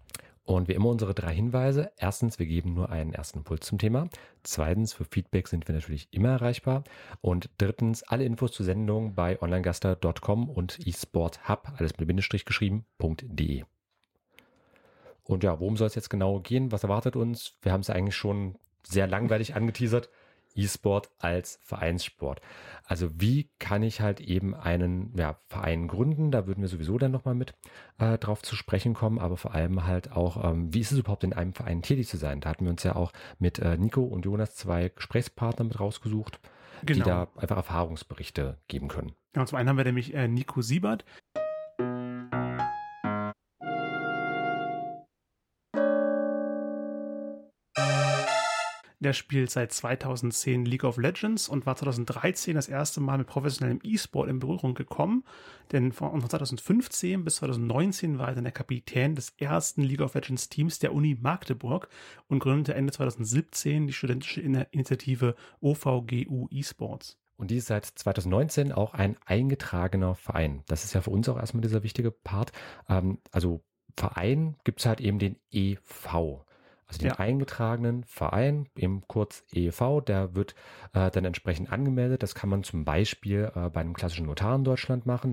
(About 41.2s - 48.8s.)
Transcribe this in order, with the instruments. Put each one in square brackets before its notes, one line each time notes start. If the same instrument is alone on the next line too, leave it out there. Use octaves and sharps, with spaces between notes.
[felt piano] D#5
B2
B1
G#5
G#2
[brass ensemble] F#1 C2 D#3 F#4 F5
[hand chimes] A3 D4 C#5 D5
[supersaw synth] C#3 D5 D#5 G5 E6 D#7
E5 F5 A5 E6 F6 A6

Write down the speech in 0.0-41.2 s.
Und wie immer unsere drei Hinweise. Erstens, wir geben nur einen ersten Impuls zum Thema. Zweitens, für Feedback sind wir natürlich immer erreichbar. Und drittens, alle Infos zur Sendung bei onlinegaster.com und eSportHub, alles mit Bindestrich geschrieben.de. Und ja, worum soll es jetzt genau gehen? Was erwartet uns? Wir haben es eigentlich schon sehr langweilig angeteasert. E-Sport als Vereinssport. Also wie kann ich halt eben einen ja, Verein gründen? Da würden wir sowieso dann nochmal mit äh, drauf zu sprechen kommen, aber vor allem halt auch, ähm, wie ist es überhaupt in einem Verein tätig zu sein? Da hatten wir uns ja auch mit äh, Nico und Jonas zwei Gesprächspartner mit rausgesucht genau. die da einfach Erfahrungsberichte geben können. Ja, zum einen haben wir nämlich äh, Nico Siebert,